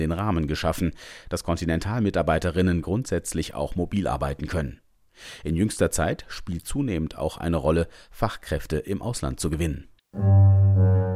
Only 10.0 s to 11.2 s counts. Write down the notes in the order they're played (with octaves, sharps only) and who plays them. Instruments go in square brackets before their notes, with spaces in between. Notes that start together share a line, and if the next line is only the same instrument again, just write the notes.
[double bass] G2
F#2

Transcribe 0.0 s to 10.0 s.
den Rahmen geschaffen, dass Continental-Mitarbeiterinnen grundsätzlich auch mobil arbeiten können. In jüngster Zeit spielt zunehmend auch eine Rolle, Fachkräfte im Ausland zu gewinnen.